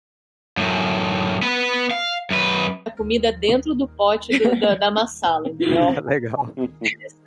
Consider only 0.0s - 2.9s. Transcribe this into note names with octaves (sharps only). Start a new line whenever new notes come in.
F#2 A2
B3 B4
F5
F#2 B4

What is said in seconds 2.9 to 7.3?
a comida dentro do pote do, da, da massala, entendeu? Legal.